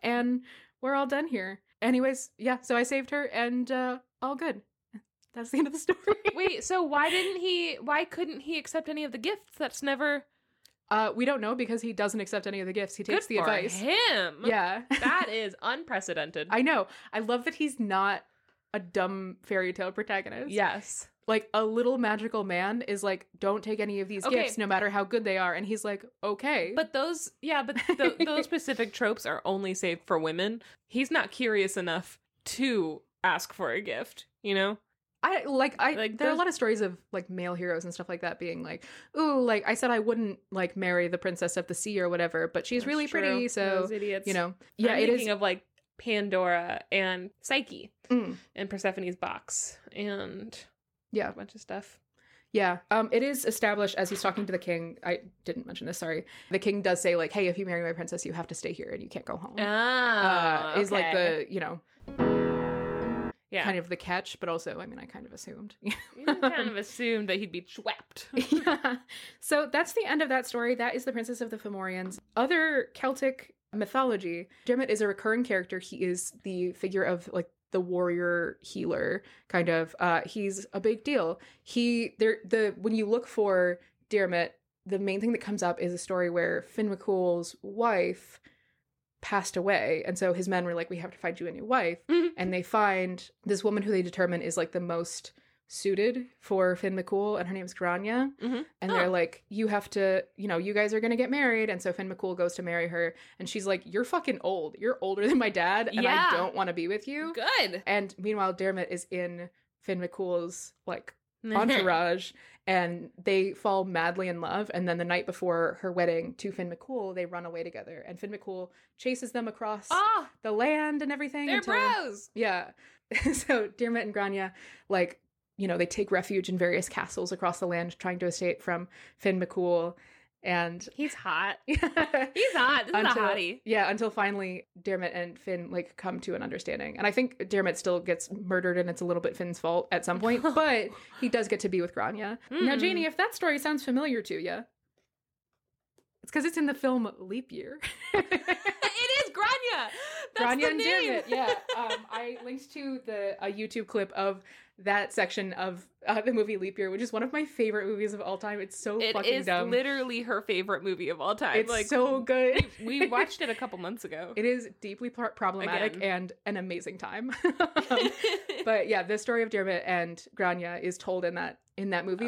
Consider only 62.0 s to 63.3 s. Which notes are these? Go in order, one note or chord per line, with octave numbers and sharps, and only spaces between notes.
C#4
E1 E2 C#3 G#3 B3
A#3